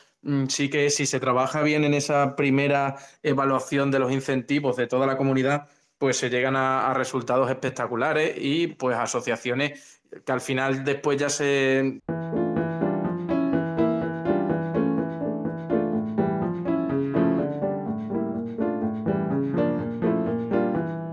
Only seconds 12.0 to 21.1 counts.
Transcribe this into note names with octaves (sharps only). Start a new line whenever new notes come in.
E3
A3 D4 F4
E3
G3 D4 F4
F3
C#4 E4
E3
A#3 E4
E3
G3 D4 F4
E3
A3 C#4 F4
E3
A3 D4
E3
A3 D4 F4
A2
E3 G3
F3
C#4 E4
C#3
F3 A3 C#4 E4
D3
G3 D4
A2
G3 A#3 E4
A#2
A3 D4 F4
A2
E3 G3
C#3
F3 A#3 D4
A#2
F3 A3 E4
A#2
G3 A#3 D4 F4
E3